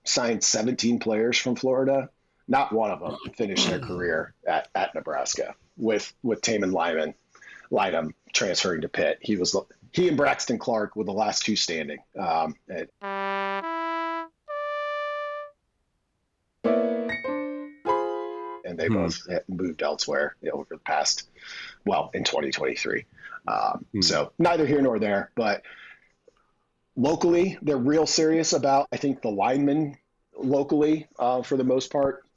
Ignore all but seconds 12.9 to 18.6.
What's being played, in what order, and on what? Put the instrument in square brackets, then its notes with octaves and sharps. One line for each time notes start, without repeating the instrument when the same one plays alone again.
[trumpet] G3
E4
D5
[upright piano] A#3 B3 E4 C#5 D5 E5
A#6 C#7
D4 C5
F4 G#4 C5 B5